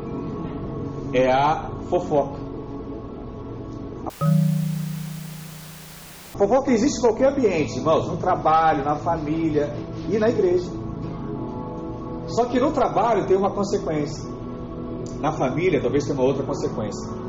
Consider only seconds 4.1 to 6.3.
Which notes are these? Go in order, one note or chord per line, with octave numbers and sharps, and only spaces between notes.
D#3 F#3